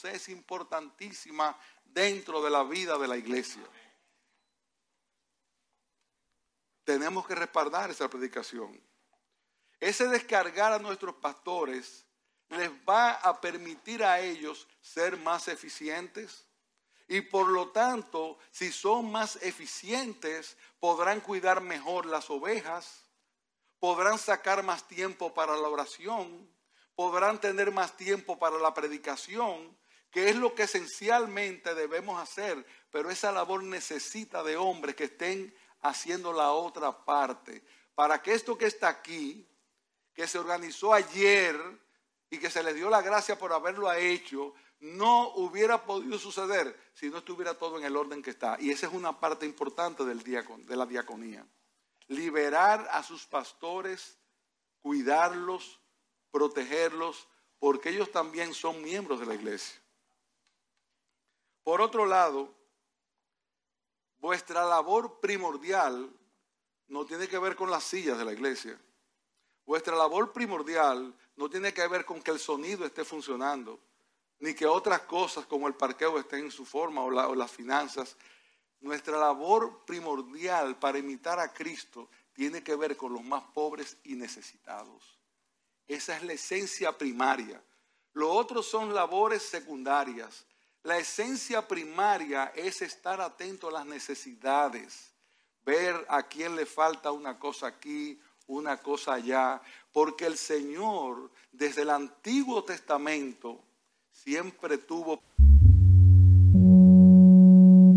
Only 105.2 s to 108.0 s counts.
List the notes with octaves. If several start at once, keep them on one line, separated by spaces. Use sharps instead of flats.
C#2
F#2
F#3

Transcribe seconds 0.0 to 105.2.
es importantísima dentro de la vida de la iglesia. Tenemos que respaldar esa predicación. Ese descargar a nuestros pastores les va a permitir a ellos ser más eficientes. Y por lo tanto, si son más eficientes, podrán cuidar mejor las ovejas, podrán sacar más tiempo para la oración, podrán tener más tiempo para la predicación, que es lo que esencialmente debemos hacer, pero esa labor necesita de hombres que estén haciendo la otra parte, para que esto que está aquí, que se organizó ayer y que se le dio la gracia por haberlo hecho, no hubiera podido suceder si no estuviera todo en el orden que está. Y esa es una parte importante del de la diaconía. Liberar a sus pastores, cuidarlos, protegerlos, porque ellos también son miembros de la iglesia. Por otro lado, vuestra labor primordial no tiene que ver con las sillas de la iglesia. Vuestra labor primordial no tiene que ver con que el sonido esté funcionando ni que otras cosas como el parqueo estén en su forma o, las finanzas. Nuestra labor primordial para imitar a Cristo tiene que ver con los más pobres y necesitados. Esa es la esencia primaria. Lo otro son labores secundarias. La esencia primaria es estar atento a las necesidades, ver a quién le falta una cosa aquí, una cosa allá, porque el Señor desde el Antiguo Testamento siempre tuvo